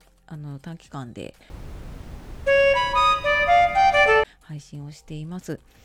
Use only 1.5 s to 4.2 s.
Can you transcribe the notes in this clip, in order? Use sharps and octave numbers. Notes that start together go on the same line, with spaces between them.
C#5
B5
D#6
D5
F5
G5
D5
A4